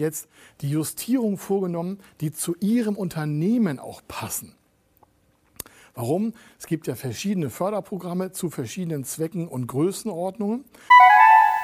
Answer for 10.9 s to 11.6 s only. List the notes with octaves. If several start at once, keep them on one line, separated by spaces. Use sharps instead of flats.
B5
F#5
G#5
A5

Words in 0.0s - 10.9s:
jetzt die Justierungen vorgenommen, die zu Ihrem Unternehmen auch passen. Warum? Es gibt ja verschiedene Förderprogramme zu verschiedenen Zwecken und Größenordnungen.